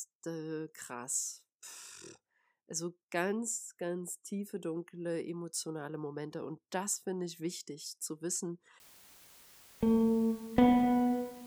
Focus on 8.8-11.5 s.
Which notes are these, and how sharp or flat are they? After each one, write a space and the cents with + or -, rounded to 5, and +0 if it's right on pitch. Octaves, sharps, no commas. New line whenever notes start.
A3 +45
B3 -10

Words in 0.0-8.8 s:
äh, krass. Pff. Also ganz, ganz tiefe, dunkle, emotionale Momente. Und das finde ich wichtig zu wissen,